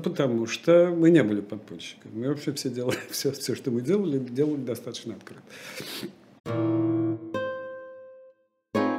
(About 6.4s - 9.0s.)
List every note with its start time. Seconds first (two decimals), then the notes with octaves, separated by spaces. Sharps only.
6.46 A#2 D#3 E3
7.34 C5
8.75 C4 D#4 F4 G#4 B4 C#5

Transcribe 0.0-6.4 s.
потому что мы не были подпольщиками. Мы вообще все делали, все, все, что мы делали, делали достаточно открыто.